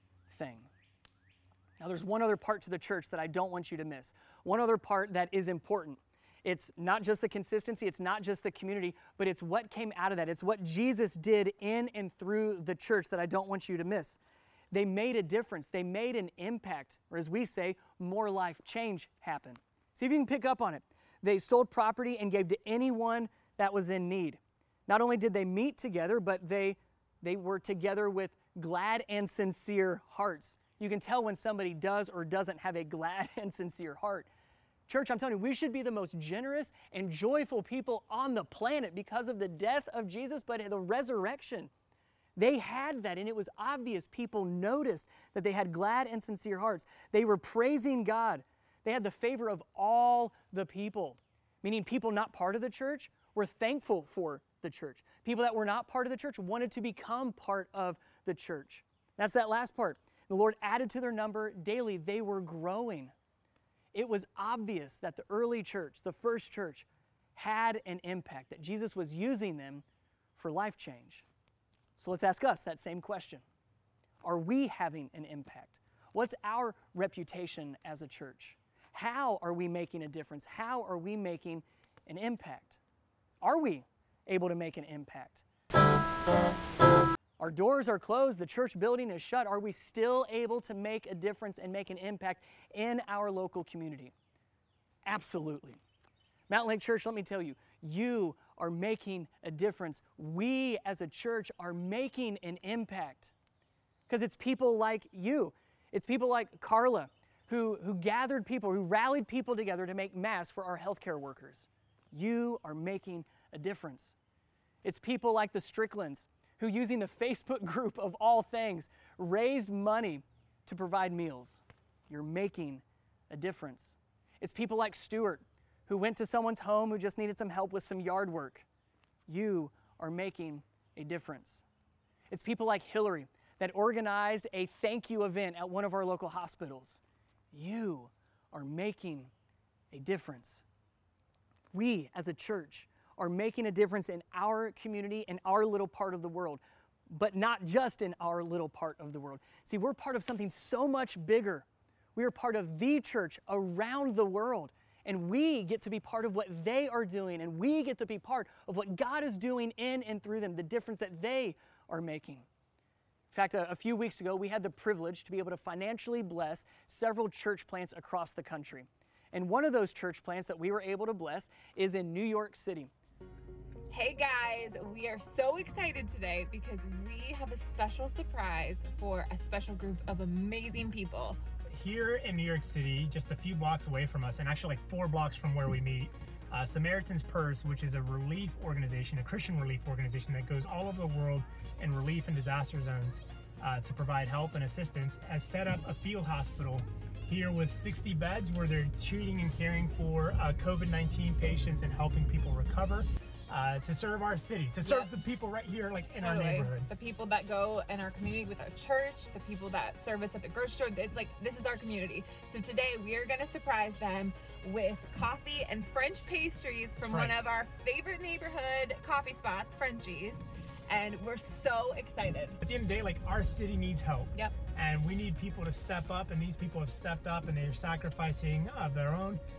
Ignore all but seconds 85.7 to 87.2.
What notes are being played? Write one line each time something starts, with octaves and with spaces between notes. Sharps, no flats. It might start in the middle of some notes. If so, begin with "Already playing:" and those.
D2 D3 G3 E4
G2 F3
D2 C3 F3 E4